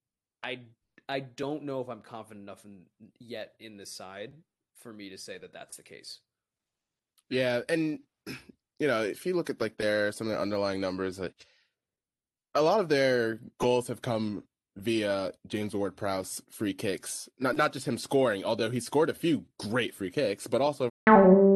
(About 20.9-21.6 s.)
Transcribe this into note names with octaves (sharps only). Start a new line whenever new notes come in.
A3
G3
F#3
G3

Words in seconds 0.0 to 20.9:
I I don't know if I'm confident enough in, yet in this side for me to say that that's the case. Yeah, and you know, if you look at like their some of their underlying numbers, like a lot of their goals have come via James Ward-Prowse free kicks. Not not just him scoring, although he scored a few great free kicks, but also